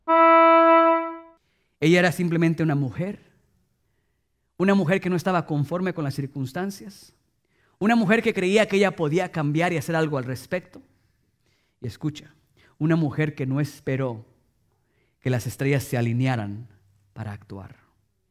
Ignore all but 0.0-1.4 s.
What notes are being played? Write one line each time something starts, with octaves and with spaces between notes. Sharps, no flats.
E4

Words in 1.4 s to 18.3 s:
Ella era simplemente una mujer. Una mujer que no estaba conforme con las circunstancias. Una mujer que creía que ella podía cambiar y hacer algo al respecto. Y escucha, una mujer que no esperó que las estrellas se alinearan para actuar.